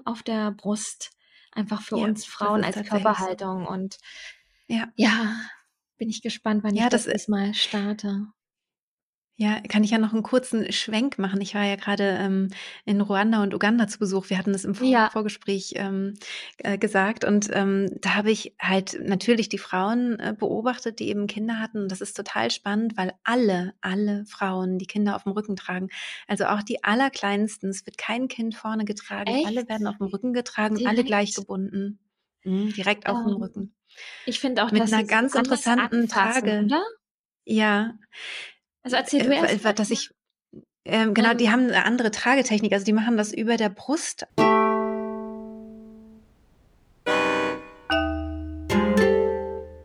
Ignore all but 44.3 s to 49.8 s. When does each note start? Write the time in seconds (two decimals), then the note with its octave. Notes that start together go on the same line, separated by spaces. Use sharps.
44.38 A3 G4 E5
47.07 F#2 C3 G3 D#4 B4
47.90 D#2 D#4 E5
48.70 F3 G3 G#3
48.97 G4 A4 C5 A6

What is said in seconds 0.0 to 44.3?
auf der Brust, einfach für ja, uns Frauen als Körperhaltung. Und ja. ja, bin ich gespannt, wann ich das, das mal starte. Ja, kann ich ja noch einen kurzen Schwenk machen. Ich war ja gerade ähm, in Ruanda und Uganda zu Besuch. Wir hatten das im Vor ja. Vorgespräch ähm, äh, gesagt. Und ähm, da habe ich halt natürlich die Frauen äh, beobachtet, die eben Kinder hatten. Und das ist total spannend, weil alle, alle Frauen die Kinder auf dem Rücken tragen. Also auch die allerkleinsten. Es wird kein Kind vorne getragen. Echt? Alle werden auf dem Rücken getragen, direkt? alle gleich gebunden. Mhm, direkt auf dem ähm, Rücken. Ich finde auch, mit einer ganz interessanten. Oder? Ja, also erzähl du äh, erst. Dass ich ähm, genau, die haben eine andere Tragetechnik. Also die machen das über der Brust.